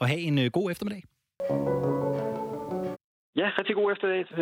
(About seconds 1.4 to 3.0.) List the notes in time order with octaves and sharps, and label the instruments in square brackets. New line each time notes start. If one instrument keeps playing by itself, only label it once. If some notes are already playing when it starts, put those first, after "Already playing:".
Already playing: [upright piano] C#5
[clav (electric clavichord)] C#2
[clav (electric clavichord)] F#3 [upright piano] B4
[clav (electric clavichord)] C#3 [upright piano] B4
[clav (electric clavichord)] A4 [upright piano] C#5
[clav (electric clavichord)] A3
A4
D4
[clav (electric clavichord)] F#3 [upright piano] C#5